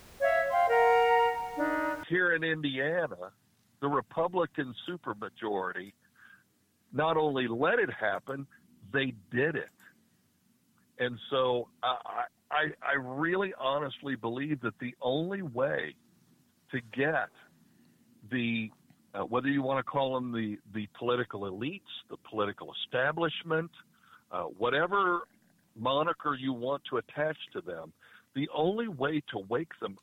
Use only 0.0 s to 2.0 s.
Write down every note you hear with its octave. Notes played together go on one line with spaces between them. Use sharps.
C#5 E5 F5
F5 G5 C6
A#4 F#5 A#5
D4 D#4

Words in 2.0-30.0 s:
here in Indiana, the Republican supermajority not only let it happen, they did it. And so I, I, I really honestly believe that the only way to get the uh, whether you want to call them the, the political elites, the political establishment, uh, whatever moniker you want to attach to them, the only way to wake them